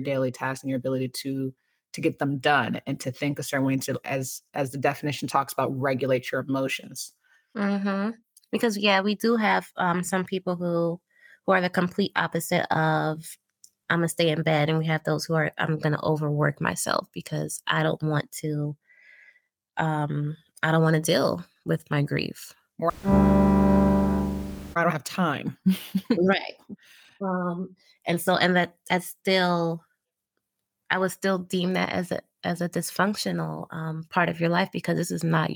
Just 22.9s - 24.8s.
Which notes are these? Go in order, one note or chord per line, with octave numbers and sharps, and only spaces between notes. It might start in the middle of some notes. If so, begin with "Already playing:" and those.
D2 G3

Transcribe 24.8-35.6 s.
i don't have time. Right. Um and so and that that's still i would still deem that as a as a dysfunctional um, part of your life because this is not